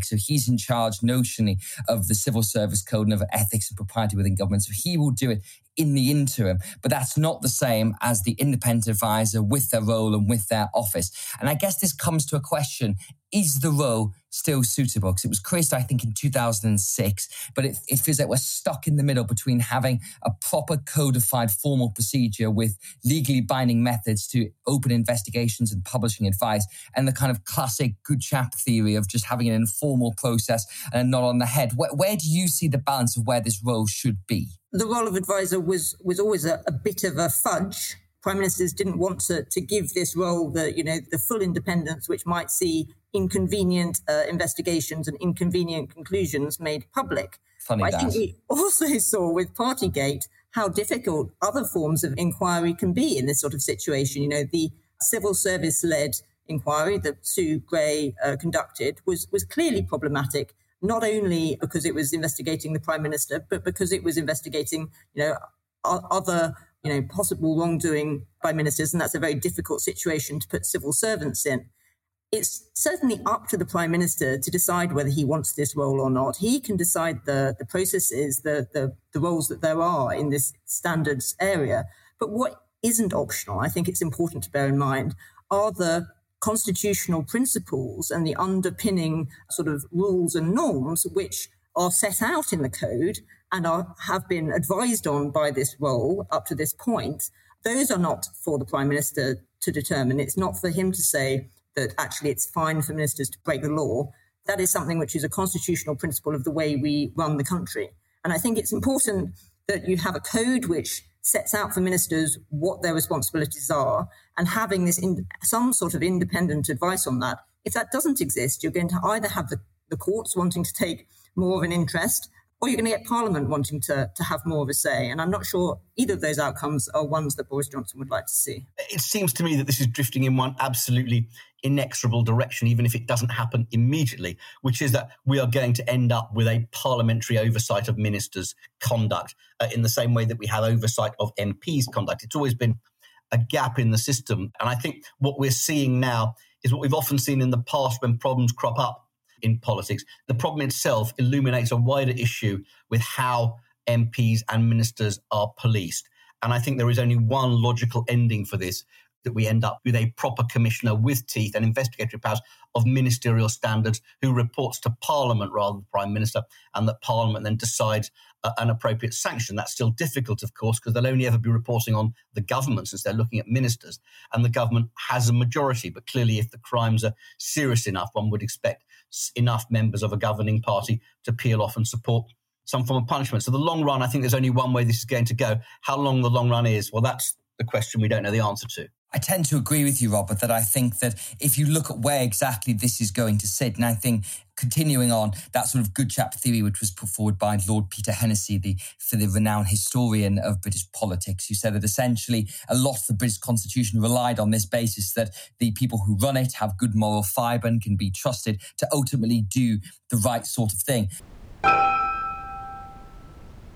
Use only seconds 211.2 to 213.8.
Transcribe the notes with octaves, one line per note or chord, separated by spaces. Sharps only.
G5 E6 D#7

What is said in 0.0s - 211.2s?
So he's in charge notionally of the Civil Service Code and of ethics and propriety within government. So he will do it in the interim, but that's not the same as the independent advisor with their role and with their office. And I guess this comes to a question is the role still suitable? Because it was created, I think, in 2006, but it, it feels like we're stuck in the middle between having a proper codified formal procedure with legally binding methods to open investigations and publishing advice and the kind of classic good chap theory of just having an informal process and not on the head. Where, where do you see the balance of where this role should be? The role of advisor was, was always a, a bit of a fudge prime ministers didn't want to, to give this role the you know the full independence which might see inconvenient uh, investigations and inconvenient conclusions made public. Funny I that. think we also saw with Partygate how difficult other forms of inquiry can be in this sort of situation. You know, the civil service led inquiry that Sue Gray uh, conducted was was clearly problematic. Not only because it was investigating the prime minister, but because it was investigating, you know, other you know, possible wrongdoing by ministers, and that's a very difficult situation to put civil servants in. It's certainly up to the prime minister to decide whether he wants this role or not. He can decide the, the processes, the, the, the roles that there are in this standards area. But what isn't optional, I think it's important to bear in mind, are the constitutional principles and the underpinning sort of rules and norms which are set out in the code and are, have been advised on by this role up to this point, those are not for the Prime Minister to determine. It's not for him to say that actually it's fine for ministers to break the law. That is something which is a constitutional principle of the way we run the country. And I think it's important that you have a code which sets out for ministers what their responsibilities are and having this in some sort of independent advice on that. If that doesn't exist, you're going to either have the, the courts wanting to take more of an interest or you're going to get Parliament wanting to, to have more of a say. And I'm not sure either of those outcomes are ones that Boris Johnson would like to see. It seems to me that this is drifting in one absolutely inexorable direction, even if it doesn't happen immediately, which is that we are going to end up with a parliamentary oversight of ministers' conduct uh, in the same way that we have oversight of MPs' conduct. It's always been a gap in the system. And I think what we're seeing now is what we've often seen in the past when problems crop up in politics. The problem itself illuminates a wider issue with how MPs and ministers are policed. And I think there is only one logical ending for this that we end up with a proper commissioner with teeth and investigatory powers of ministerial standards who reports to Parliament rather than the Prime Minister, and that Parliament then decides uh, an appropriate sanction. That's still difficult, of course, because they'll only ever be reporting on the government since they're looking at ministers, and the government has a majority. But clearly, if the crimes are serious enough, one would expect enough members of a governing party to peel off and support some form of punishment. So the long run, I think there's only one way this is going to go. How long the long run is, well, that's the question we don't know the answer to. I tend to agree with you, Robert, that I think that if you look at where exactly this is going to sit, and I think continuing on that sort of good chap theory, which was put forward by Lord Peter Hennessy, the for the renowned historian of British politics, who said that essentially a lot of the British Constitution relied on this basis that the people who run it have good moral fibre and can be trusted to ultimately do the right sort of thing.